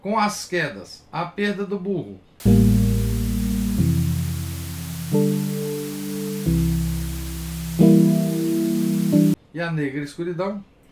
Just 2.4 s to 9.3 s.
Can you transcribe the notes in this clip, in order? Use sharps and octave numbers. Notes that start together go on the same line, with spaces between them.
A1 A2 G3 A#3
F2 C3 E3
D3 G3 D4 A4
C2 C3 E3
E3 G3 A#3 E4
E3 G3 D4